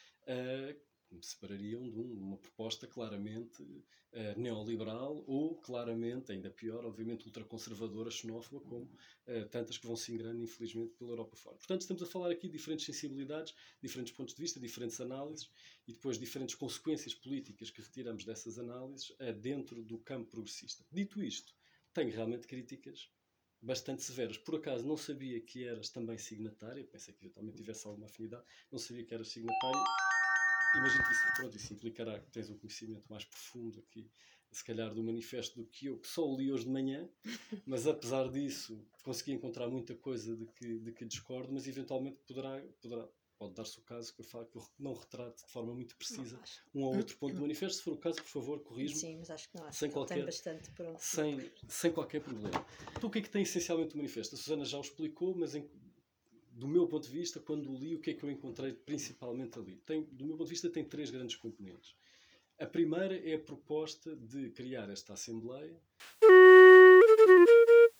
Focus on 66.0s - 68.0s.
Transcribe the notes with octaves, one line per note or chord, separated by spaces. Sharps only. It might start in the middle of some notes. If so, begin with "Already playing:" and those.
A4
F#4
A#4
A4
A4
F#4
F4
A#4
A#4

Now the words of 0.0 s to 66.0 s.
uh, me separariam de uma proposta claramente uh, neoliberal ou claramente, ainda pior, obviamente ultraconservadora, xenófoba, como uh, tantas que vão se ingrando, infelizmente, pela Europa fora. Portanto, estamos a falar aqui de diferentes sensibilidades, diferentes pontos de vista, diferentes análises e depois diferentes consequências políticas que retiramos dessas análises uh, dentro do campo progressista. Dito isto, tenho realmente críticas bastante severas. Por acaso não sabia que eras também signatária, pensei que eventualmente tivesse alguma afinidade, não sabia que eras signatária imagino que isso, pronto, isso implicará que tens um conhecimento mais profundo aqui, se calhar do manifesto do que eu, que só o li hoje de manhã, mas apesar disso consegui encontrar muita coisa de que, de que discordo, mas eventualmente poderá, poderá pode dar-se o caso que eu, falo, que eu não retrate de forma muito precisa um ou outro ponto do manifesto. Se for o caso, por favor, corrija-me. Sim, mas acho que não acho sem que qualquer, tem bastante pronto. Sem, sem qualquer problema. Então, o que é que tem essencialmente o manifesto? A Susana já o explicou, mas em, do meu ponto de vista, quando li, o que é que eu encontrei principalmente ali? Tem, do meu ponto de vista, tem três grandes componentes. A primeira é a proposta de criar esta Assembleia